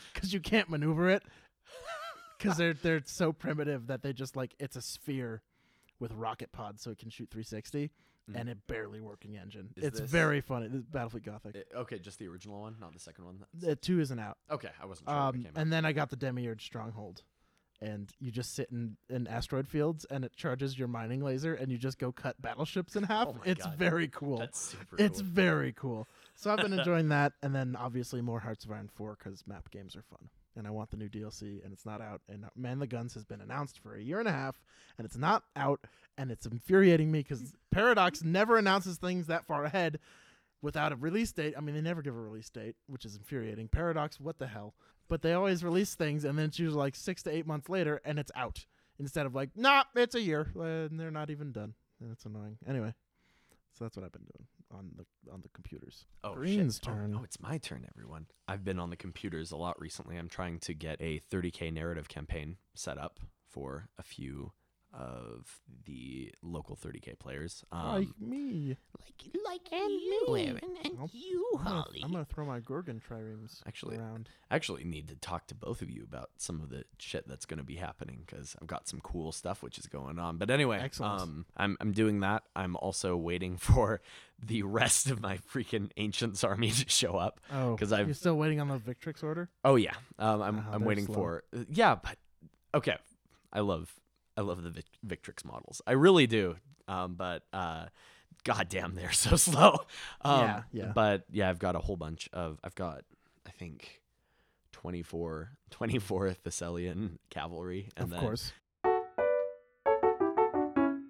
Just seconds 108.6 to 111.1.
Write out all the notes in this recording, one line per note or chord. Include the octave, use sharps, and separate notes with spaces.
F#4 A4
B4 D5
A4 C#5
F#4 A4
E4 G4
F#4 A4
D4 F#4
C#4 E4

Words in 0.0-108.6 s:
you can't maneuver it because they're they're so primitive that they just like it's a sphere with rocket pods so it can shoot 360 Mm. and a barely working engine. Is it's this- very funny. This is Battlefleet Gothic. Eh, okay, just the original one, not the second one. The two isn't out. Okay, I wasn't sure it Um, came out. and then I got the Demiurge Stronghold. And you just sit in, in asteroid fields and it charges your mining laser and you just go cut battleships in half. Oh it's God. very cool. That's super It's cool. very cool. So I've been enjoying that, and then obviously more Hearts of Iron 4 because map games are fun. And I want the new DLC, and it's not out. And Man the Guns has been announced for a year and a half, and it's not out, and it's infuriating me because Paradox never announces things that far ahead without a release date. I mean, they never give a release date, which is infuriating. Paradox, what the hell? But they always release things, and then it's usually like six to eight months later, and it's out instead of like, nah, it's a year, and they're not even done. That's annoying. Anyway, so that's what I've been doing on the on the computers. Oh, Greene's shit. Oh, turn. Oh, it's my turn, everyone. I've been on the computers a lot recently. I'm trying to get a 30k narrative campaign set up for a few of the local 30k players. Um, like me. Like, like you, Aaron, and Nope. you, I'm gonna, Holly. I'm gonna throw my Gorgon triremes Actually- around. I actually need to talk to both of you about some of the shit that's going to be happening because I've got some cool stuff which is going on. But anyway, Excellent. um, I'm I'm doing that. I'm also waiting for the rest of my freaking ancients army to show up. Oh, because I'm still waiting on the Victrix order. Oh yeah, um, I'm Ah, I'm waiting slow. for yeah, but okay, I love I love the Vic- Victrix models, I really do. Um, but uh, goddamn, they're so slow. Um, Yeah, yeah. But yeah, I've got a whole bunch of I've got I think 24, 24 Thessalian cavalry, and of then course.